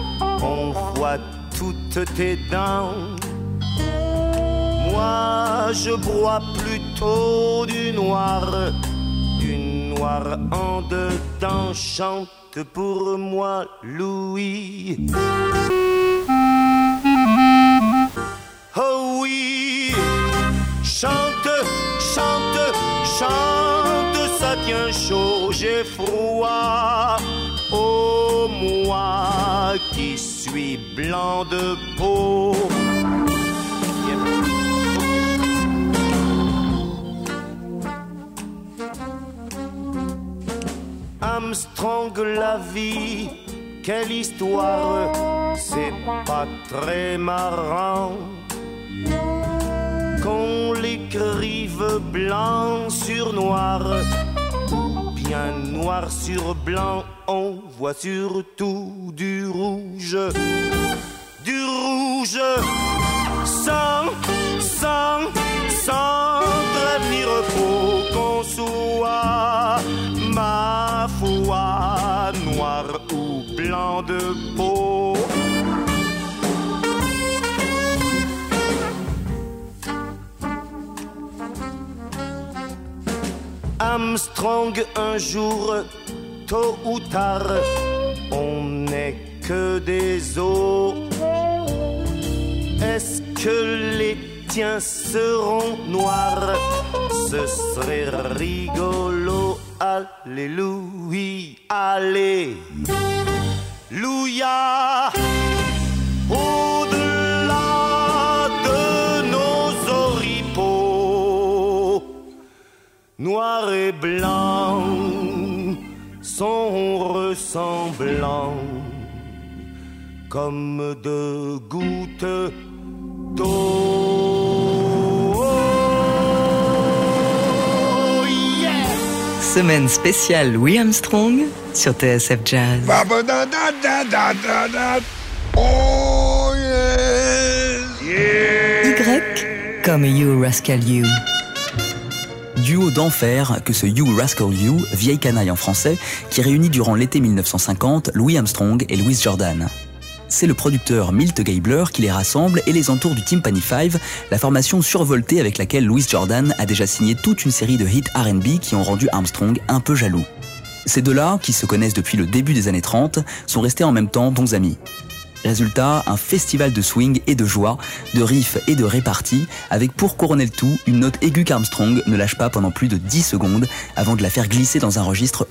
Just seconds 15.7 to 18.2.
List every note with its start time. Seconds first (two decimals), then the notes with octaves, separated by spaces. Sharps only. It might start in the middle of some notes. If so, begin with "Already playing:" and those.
Already playing: F#4
16.29 C4
17.04 C#4
17.15 C4
17.25 A3
17.37 C4
17.80 A3
17.92 C4